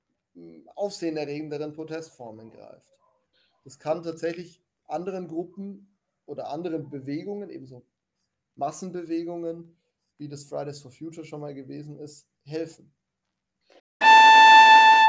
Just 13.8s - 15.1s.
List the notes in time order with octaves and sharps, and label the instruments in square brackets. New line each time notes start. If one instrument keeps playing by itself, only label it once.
[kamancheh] A5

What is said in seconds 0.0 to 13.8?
äh, aufsehenerregenderen Protestformen greift. Das kann tatsächlich anderen Gruppen oder anderen Bewegungen, ebenso Massenbewegungen, wie das Fridays for Future schon mal gewesen ist, helfen.